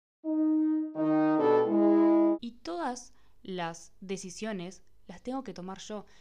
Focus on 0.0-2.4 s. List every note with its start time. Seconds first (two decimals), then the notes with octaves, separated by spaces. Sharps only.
0.25 D#4
0.96 D#3 D#4
1.37 B2 B3 D4 G4 A4
1.66 G#3 E4